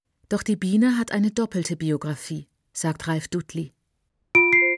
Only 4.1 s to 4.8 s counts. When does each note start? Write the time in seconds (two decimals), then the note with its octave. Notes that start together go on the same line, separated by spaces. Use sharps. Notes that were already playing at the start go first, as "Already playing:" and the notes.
4.35 F4 D7
4.53 C7
4.62 C5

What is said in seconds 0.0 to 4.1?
Doch die Biene hat eine doppelte Biografie, sagt Ralf Dudley